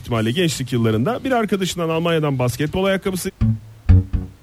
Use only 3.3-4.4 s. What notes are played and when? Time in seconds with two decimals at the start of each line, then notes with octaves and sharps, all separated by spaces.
3.41 A2
3.89 F#2
4.13 F#2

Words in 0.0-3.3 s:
ihtimalle gençlik yıllarında bir arkadaşından Almanya'dan basketbol ayakkabısı